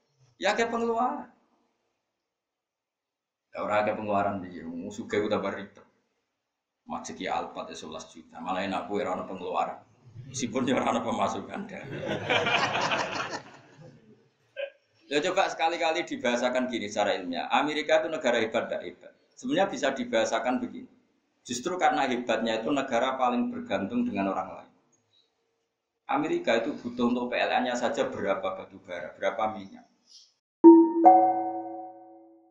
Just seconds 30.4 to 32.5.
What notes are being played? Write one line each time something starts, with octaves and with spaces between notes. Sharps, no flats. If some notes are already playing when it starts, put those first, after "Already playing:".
E4
C#5 F#5